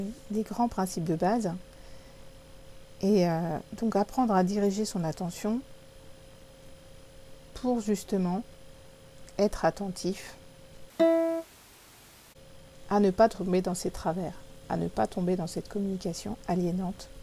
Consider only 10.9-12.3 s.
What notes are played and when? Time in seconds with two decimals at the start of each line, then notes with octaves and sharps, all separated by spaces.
11.00 E4